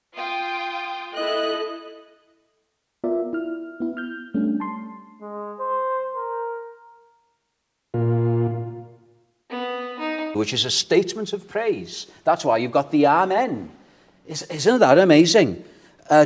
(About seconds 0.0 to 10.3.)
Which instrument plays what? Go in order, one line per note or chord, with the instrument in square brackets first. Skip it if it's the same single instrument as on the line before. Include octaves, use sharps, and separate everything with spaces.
[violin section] F4 G5 D#6
[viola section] E4 A4 D#5 [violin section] F#6
[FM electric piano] B3 F4 A#4 D5 E5
E4 F6
B3 E4
F6 G6
G3 A3 C#4 D4
A5 C6
[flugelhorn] G#3
C5
A#4
[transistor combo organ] A#2 F4
[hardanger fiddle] B3
D#4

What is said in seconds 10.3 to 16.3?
which is a statement of praise. That's why you've got the Amen. Isn't that amazing? Uh,